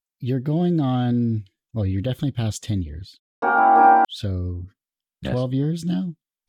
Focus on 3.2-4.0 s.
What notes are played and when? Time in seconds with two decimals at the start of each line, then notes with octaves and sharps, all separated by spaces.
3.42 A#3 C#4 F#4 G4
3.58 E4
3.75 A#3 D4 G4